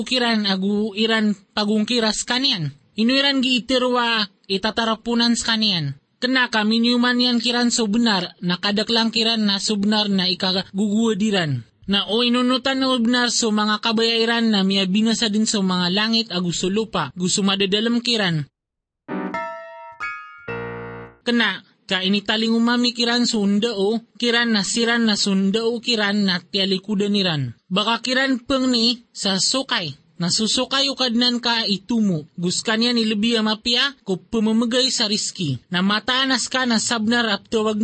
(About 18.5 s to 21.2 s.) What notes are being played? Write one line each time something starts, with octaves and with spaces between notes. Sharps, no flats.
F#3 G3 B3 D4 D#4
E5 A#5 E6 A6 C7
D#6 F6 G#6 C#7 D#7
A#1 A#4 E7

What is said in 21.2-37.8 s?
Kena ka initaling umami kiran sundao, kiran na siran na sundao kiran na tialikudan niran. Baka kiran peng sa sukay, Nasusukay ukadnan ka itumo. Guskan yan ilibiya mapia ko pumamagay sa riski. Na mataanas ka na sabnar at tawag